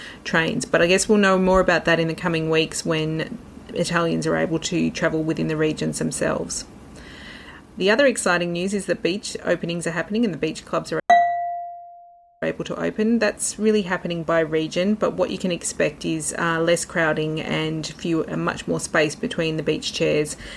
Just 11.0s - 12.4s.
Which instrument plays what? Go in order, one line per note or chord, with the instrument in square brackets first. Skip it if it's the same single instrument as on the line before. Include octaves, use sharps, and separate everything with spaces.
[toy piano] F5